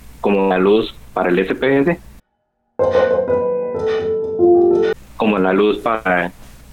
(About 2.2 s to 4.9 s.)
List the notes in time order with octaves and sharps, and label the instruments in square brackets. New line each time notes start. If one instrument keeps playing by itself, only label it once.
[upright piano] C5
C5
C5
B4
A4
A4
A4
F4
G4
A4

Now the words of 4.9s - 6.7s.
como la luz para,